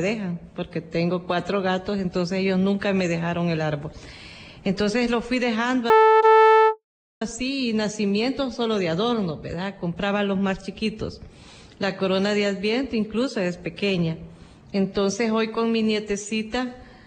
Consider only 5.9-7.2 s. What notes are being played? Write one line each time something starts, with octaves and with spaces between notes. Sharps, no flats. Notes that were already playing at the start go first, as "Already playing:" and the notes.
Already playing: A4
A4